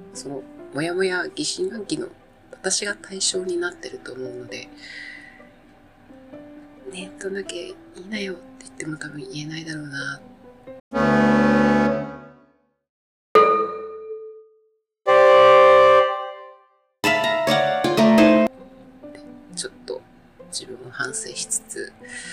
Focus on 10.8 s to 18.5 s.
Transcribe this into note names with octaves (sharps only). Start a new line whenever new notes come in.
D2 A3 B3 C#4
A4
G4 C5 D5
E5 F5 A5 B5
A#5
C#5 D5 F5 F#5
F4 G5
A3 D5 A#5
D#4 E4 C5